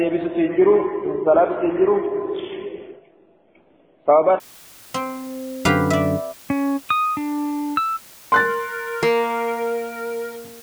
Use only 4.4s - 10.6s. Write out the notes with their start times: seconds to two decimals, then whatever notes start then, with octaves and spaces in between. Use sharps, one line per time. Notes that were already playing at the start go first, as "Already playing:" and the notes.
4.94 C4
5.65 F#2 D3 G4 B4 F5
5.90 D5 E5
6.50 C#4
6.90 D#6
7.17 D4
7.77 E6
8.32 A#4 C6 F#6 A6
9.03 A#3